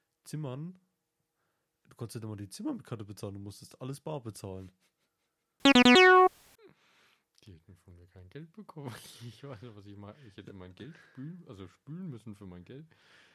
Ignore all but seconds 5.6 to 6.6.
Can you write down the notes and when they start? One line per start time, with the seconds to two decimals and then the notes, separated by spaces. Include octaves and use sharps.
5.65 C#4
5.75 B3
5.85 B3
5.95 F#4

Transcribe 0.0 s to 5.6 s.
Zimmern, du konntest immer die Zimmer mit Karte bezahlen, du musstest alles bar bezahlen.